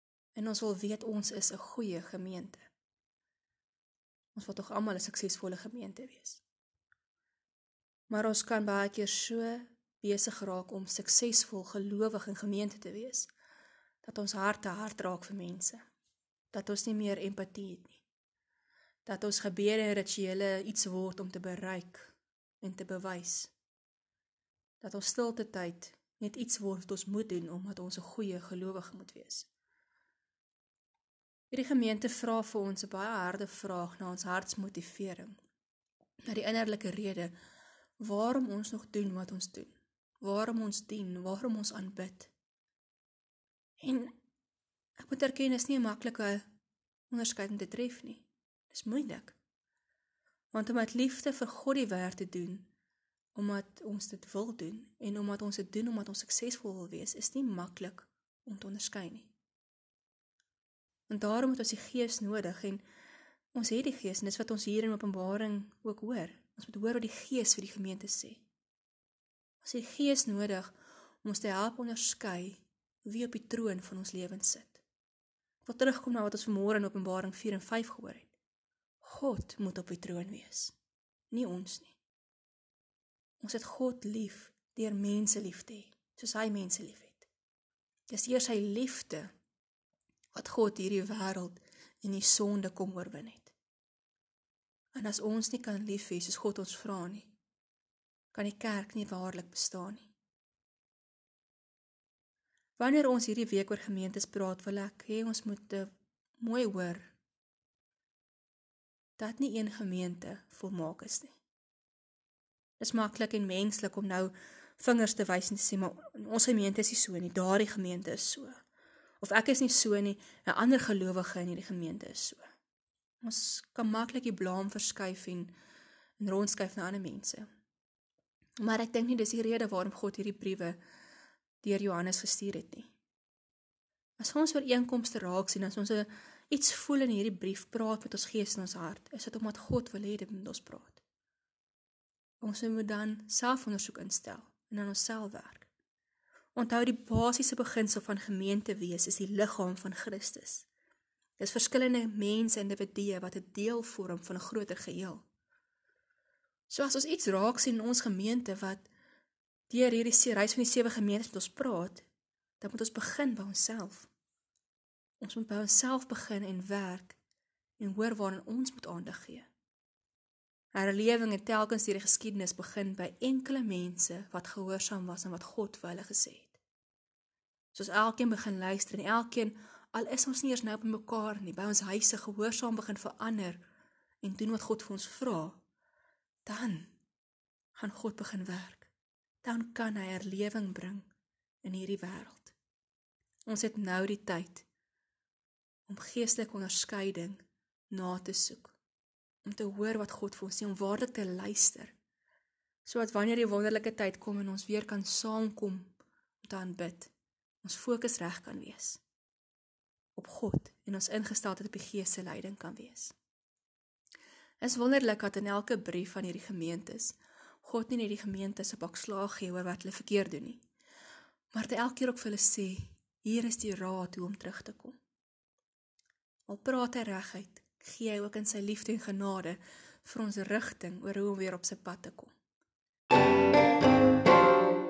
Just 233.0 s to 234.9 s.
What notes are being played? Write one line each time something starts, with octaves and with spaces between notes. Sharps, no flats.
F#2 G3 B3 A5
A#3 D4
D#2 G#2 C4
F3 F#3 D4 G4 C5